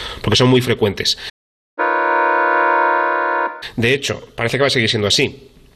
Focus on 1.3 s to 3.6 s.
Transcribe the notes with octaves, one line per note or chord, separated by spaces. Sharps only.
D#4 F4 A#4 B4 C#5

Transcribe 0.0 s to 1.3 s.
porque son muy frecuentes.